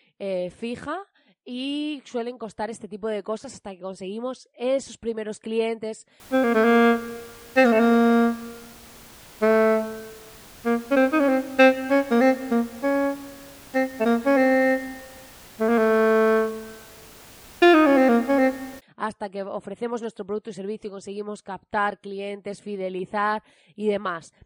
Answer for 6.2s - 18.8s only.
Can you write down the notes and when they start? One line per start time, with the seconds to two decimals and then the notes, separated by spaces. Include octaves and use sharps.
6.32 C4
6.43 A#3
6.54 A3
6.64 A#3
7.57 C4
7.65 A#3
7.72 A3
7.79 A#3
9.42 A3
10.65 A#3
10.91 C#4
10.96 C4
11.12 D#4
11.19 C#4
11.28 C4
11.59 C4
11.90 C#4
12.11 A#3
12.21 C4
12.51 A#3
12.83 C#4
13.75 C4
14.00 A3
14.05 A#3
14.26 C#4
14.37 C4
15.60 A3
15.69 A#3
15.78 A3
17.62 F4
17.74 D#4
17.86 C#4
17.97 C4
18.08 A#3
18.28 C#4
18.38 C4